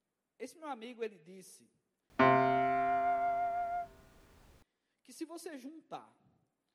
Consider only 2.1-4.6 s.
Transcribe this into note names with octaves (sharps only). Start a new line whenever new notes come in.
C3 F5